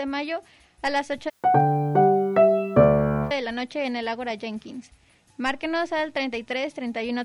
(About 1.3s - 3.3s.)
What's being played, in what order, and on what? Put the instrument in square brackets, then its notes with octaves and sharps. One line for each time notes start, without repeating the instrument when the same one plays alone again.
[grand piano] F#5
D3 G5
G3 F#5
G3 E5
D2 D5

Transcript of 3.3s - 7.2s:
de la noche en el Ágora Jenkins. Márquenos al 33 31